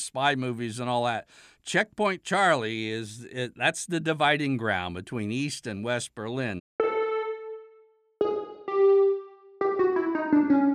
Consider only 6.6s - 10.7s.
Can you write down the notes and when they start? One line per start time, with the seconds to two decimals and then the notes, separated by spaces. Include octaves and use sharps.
6.80 A4
8.21 G#4
8.68 G4
9.61 G4
9.79 F#4
9.96 E4
10.15 D#4
10.32 D4
10.50 C#4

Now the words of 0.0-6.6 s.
spy movies and all that, Checkpoint Charlie is it, that's the dividing ground between East and West Berlin.